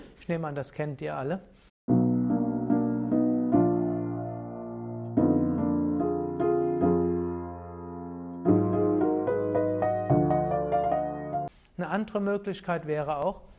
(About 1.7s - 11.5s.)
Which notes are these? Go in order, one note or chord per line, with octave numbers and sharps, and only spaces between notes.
B1 B2 F#3 B3
A#3 D4
A#3 D4
B3 D#4
A#1 A#2 F3 D4 F4
F2 D3 F3 B3 D#4
A#3 D4
F4 G#4
F4 G#4
F2 F3 F4 G#4
G#1 G#2 F#3 F4 G#4
F4 G#4
F#4 A#4
G#4 B4
B4 D#5
D#5 F#5
D2 D3 F3 D#5 F#5
D#5 F#5
D5 F5
D5 F5
F5
D#5 F#5
F5